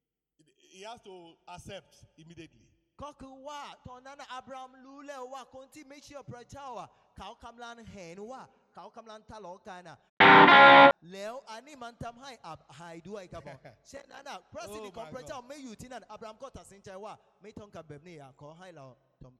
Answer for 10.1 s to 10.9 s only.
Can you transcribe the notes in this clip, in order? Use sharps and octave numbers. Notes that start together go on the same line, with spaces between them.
G2 C3
C#4 F4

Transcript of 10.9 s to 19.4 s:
Lɛw ani mantam hai ab haidu ai kabɔ sɛ nana oh president kɔ prɛcha me yuti nan abraham kɔ tasinchai wa me tɔn ka bɛbni ya kɔ hai la tom